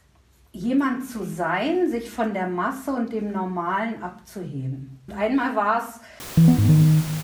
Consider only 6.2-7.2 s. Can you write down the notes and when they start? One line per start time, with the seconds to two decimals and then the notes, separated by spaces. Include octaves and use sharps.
6.37 E3
6.48 B3
6.58 G#2
6.69 D#3